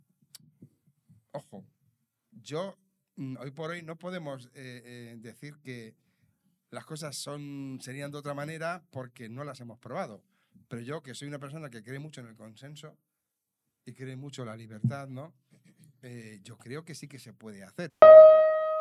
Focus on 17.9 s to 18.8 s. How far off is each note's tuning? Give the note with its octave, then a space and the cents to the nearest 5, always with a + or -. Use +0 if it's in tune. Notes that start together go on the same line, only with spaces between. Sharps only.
D#5 +15